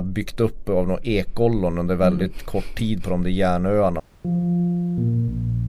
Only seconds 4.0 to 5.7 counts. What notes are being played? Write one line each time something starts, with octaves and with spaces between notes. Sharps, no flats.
F3
A#2
A#1